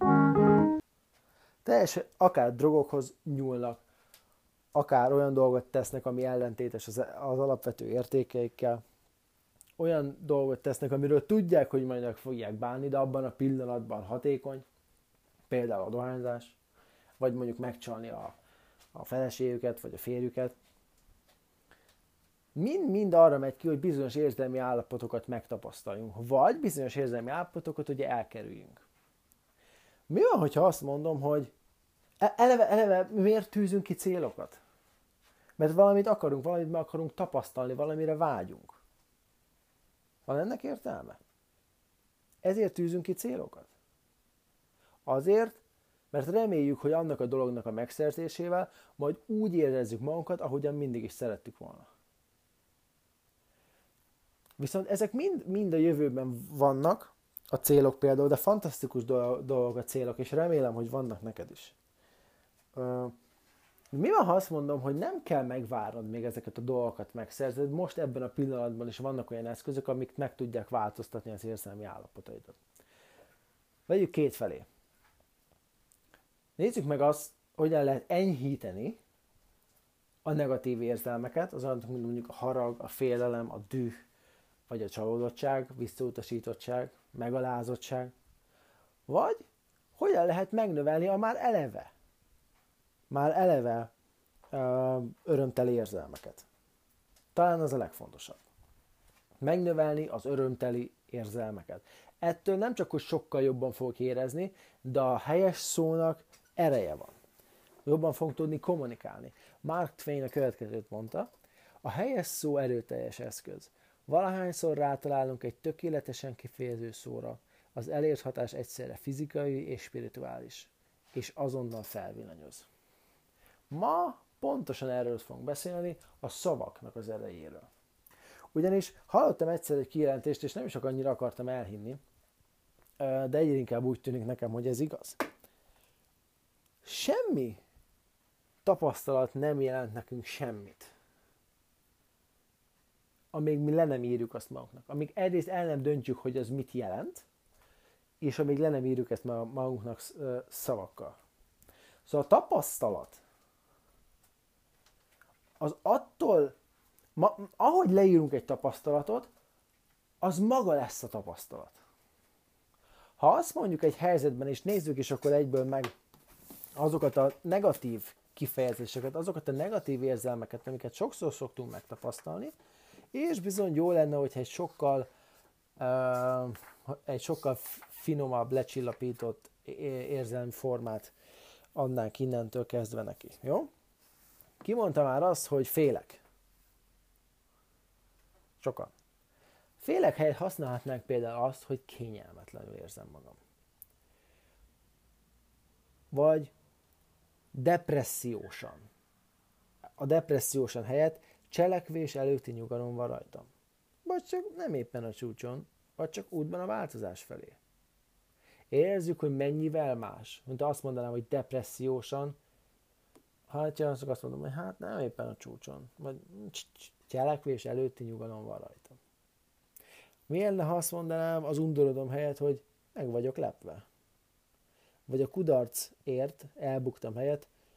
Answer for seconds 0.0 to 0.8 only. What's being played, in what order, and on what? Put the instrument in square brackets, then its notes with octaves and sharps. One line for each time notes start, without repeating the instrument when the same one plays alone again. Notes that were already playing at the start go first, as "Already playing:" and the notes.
[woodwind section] D#3 G#3 C#4 [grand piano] F#4
[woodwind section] D#3 G#3 C#4 [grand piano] G#4
[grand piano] G#4
D#4